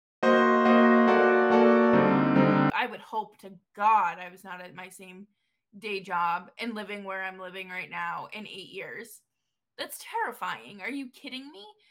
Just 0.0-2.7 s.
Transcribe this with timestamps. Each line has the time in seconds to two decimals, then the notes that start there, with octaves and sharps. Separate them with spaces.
0.23 A#3 F#4 C5 D#5
0.65 A#3 F#4 C5 D#5
1.08 A#3 F#4 A4 D5
1.50 A#3 F#4 A4 D5
1.93 D3 G3 C4 D#4
2.36 D3 G3 C4 D#4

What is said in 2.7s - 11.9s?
I would hope to God I was not at my same day job and living where I'm living right now in eight years. That's terrifying. Are you kidding me?